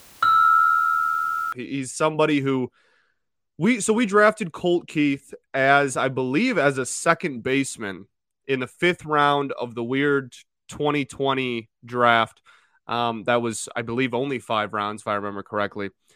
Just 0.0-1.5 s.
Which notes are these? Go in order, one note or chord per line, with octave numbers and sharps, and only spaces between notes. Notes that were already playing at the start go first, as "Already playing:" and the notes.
E6 F6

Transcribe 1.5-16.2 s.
He's somebody who we so we drafted Colt Keith as I believe as a second baseman in the fifth round of the weird 2020 draft. Um, that was, I believe, only five rounds, if I remember correctly.